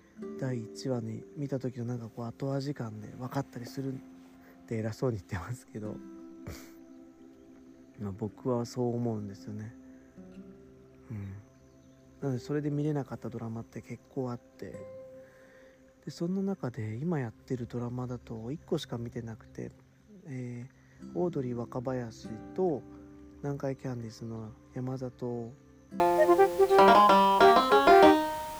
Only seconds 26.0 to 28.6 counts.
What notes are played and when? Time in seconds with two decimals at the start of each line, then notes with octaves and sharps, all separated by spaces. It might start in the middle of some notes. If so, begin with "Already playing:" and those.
Already playing: F3
26.18 D#5
26.28 F4
26.38 G4
26.58 G4
26.69 G4
26.78 G3
26.88 A#3
26.95 G#3
27.09 G3
27.40 A#3 G4
27.56 C4
27.71 C#4 G#4
27.86 F4 G4
28.03 D#4